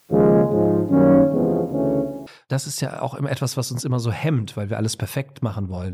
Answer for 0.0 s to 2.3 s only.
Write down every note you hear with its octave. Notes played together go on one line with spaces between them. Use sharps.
D#2 C#3 F3 G#3
G#2 F3 G#3
F#2 D#3 G3 A#3 C#4
E2 C3 F3 G#3 B3
D2 C#3 E3 A3 C#4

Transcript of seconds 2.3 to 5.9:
das ist ja auch immer etwas, was uns immer so hemmt, weil wir alles perfekt machen wollen.